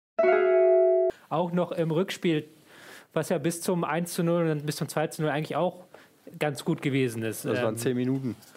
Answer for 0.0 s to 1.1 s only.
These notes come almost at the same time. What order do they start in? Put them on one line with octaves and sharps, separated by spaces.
E5 F#4 F5 G#4